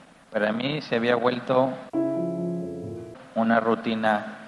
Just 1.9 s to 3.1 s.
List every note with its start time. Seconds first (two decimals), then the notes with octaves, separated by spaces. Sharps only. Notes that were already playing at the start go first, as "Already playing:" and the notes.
1.93 C#3 E4
2.16 F3
2.38 F3
2.61 F2
2.83 A#2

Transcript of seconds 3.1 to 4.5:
una rutina.